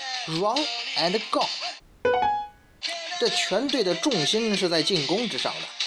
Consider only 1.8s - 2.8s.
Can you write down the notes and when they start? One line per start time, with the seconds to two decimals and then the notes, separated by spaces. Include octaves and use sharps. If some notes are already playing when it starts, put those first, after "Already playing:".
2.05 B4
2.14 F#5
2.22 G#5